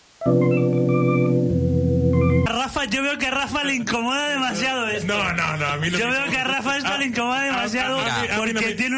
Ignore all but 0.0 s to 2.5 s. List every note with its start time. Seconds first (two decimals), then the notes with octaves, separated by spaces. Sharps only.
0.21 E5
0.26 C3 F3 B3 D4 D5
0.41 C6
0.51 E6
0.57 D6
0.73 D6
0.89 D6
1.50 F2 C3 E3 B3
2.13 C6
2.21 D6
2.30 C6